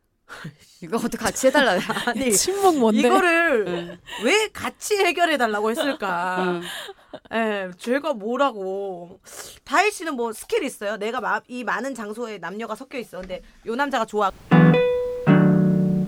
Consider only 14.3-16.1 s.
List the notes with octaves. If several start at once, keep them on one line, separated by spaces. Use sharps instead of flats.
D3 E3 F#3 B3
B4
D#3 F#3 A3 D4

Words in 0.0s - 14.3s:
이거 어떻게 같이 해달라. 아니 침묵 뭔데 이거를 왜 같이 해결해 달라고 했을까? 음. 예, 죄가 뭐라고. 다혜 씨는 뭐 스킬 있어요? 내가 마- 이 많은 장소에 남녀가 섞여 있어. 근데 요 남자가 좋아.